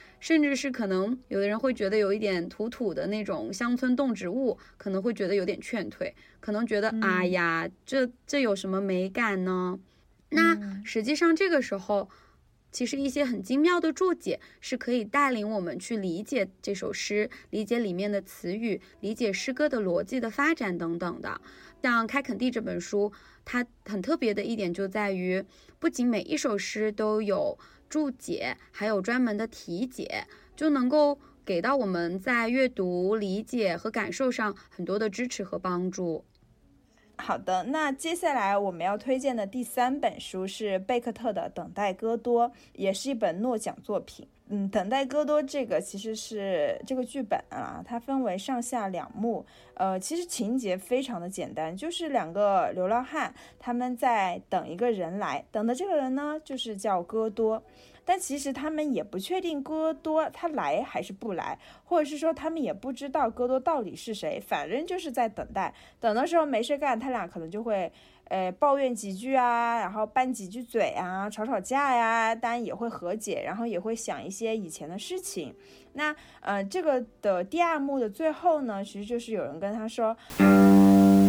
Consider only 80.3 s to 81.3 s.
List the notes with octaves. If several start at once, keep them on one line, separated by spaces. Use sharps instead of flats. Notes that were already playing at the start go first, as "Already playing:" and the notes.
G2